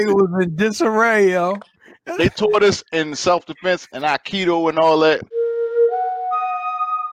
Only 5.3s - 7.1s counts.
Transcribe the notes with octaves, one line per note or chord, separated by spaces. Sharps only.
A#4
F#5
D#6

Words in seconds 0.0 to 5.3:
nigga was in disarray, yo. they taught us in self defense and aikido and all that.